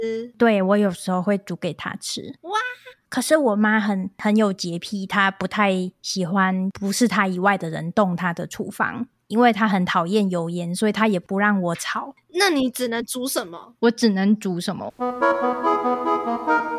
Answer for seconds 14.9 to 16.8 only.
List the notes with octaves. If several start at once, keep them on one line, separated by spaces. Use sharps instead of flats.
B3
E4 A#4 C#5
B3
E4 G#4
B3
E4 G#4
A#3
D#4 A#4